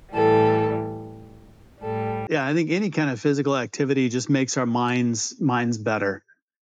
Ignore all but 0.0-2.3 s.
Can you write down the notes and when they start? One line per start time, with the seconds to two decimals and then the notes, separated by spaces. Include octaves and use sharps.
0.12 A2 E3 G3 A4
1.82 A2 G3 A4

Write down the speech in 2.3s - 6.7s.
Yeah, I think any kind of physical activity just makes our minds minds better.